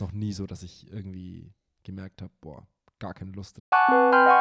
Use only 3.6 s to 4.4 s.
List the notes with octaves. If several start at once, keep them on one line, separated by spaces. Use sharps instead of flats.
F#5 G#5 A5 C#6 D6 F#6
C4 B4
G5 G#5 B5 C6 F6 G6
D#5 F#5 G#5 C#6